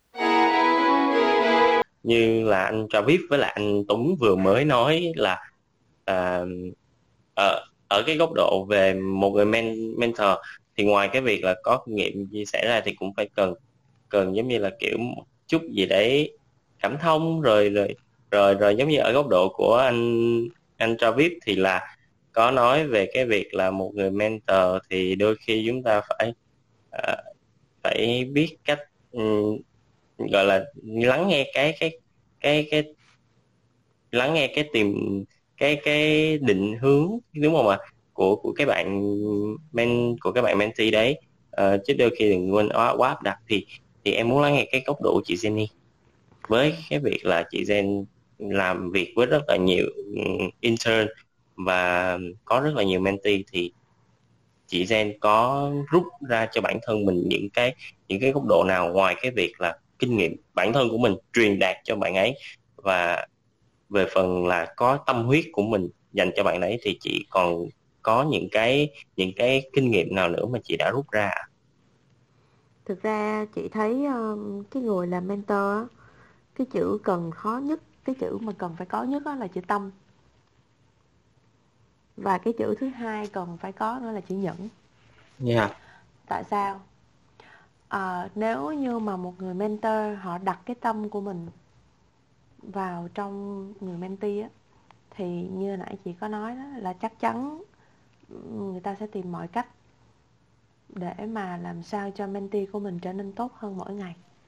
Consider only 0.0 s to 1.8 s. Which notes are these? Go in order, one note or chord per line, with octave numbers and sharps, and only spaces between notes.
A#3 E4 G#4 F#5 A#5
B3 E4 G#4 B4
C#4 F#4
B3 E4 G#4 A#4
A#3 E4 G#4 B4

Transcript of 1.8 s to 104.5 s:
như là anh Travis với lại anh Tuấn vừa mới nói là uh, ở ở cái góc độ về một người men, mentor thì ngoài cái việc là có kinh nghiệm chia sẻ ra thì cũng phải cần cần giống như là kiểu một chút gì đấy cảm thông rồi rồi rồi rồi giống như ở góc độ của anh anh Travis thì là có nói về cái việc là một người mentor thì đôi khi chúng ta phải uh, phải biết cách um, gọi là lắng nghe cái cái cái cái lắng nghe cái tìm cái cái định hướng đúng không ạ của của các bạn men của các bạn mentee đấy. Uh, chứ đôi khi đừng quên quá quá áp đặt. Thì thì em muốn lắng nghe cái góc độ của chị Jenny. Với cái việc là chị Jen làm việc với rất là nhiều intern và có rất là nhiều mentee thì chị Gen có rút ra cho bản thân mình những cái những cái góc độ nào ngoài cái việc là kinh nghiệm bản thân của mình truyền đạt cho bạn ấy. Và về phần là có tâm huyết của mình dành cho bạn ấy thì chị còn có những cái những cái kinh nghiệm nào nữa mà chị đã rút ra thực ra chị thấy um, cái người làm mentor cái chữ cần khó nhất cái chữ mà cần phải có nhất là chữ tâm và cái chữ thứ hai cần phải có nữa là chữ nhẫn. Yeah. tại sao? À, nếu như mà một người mentor họ đặt cái tâm của mình vào trong người mentee á thì như nãy chị có nói đó là chắc chắn người ta sẽ tìm mọi cách để mà làm sao cho mentee của mình trở nên tốt hơn mỗi ngày.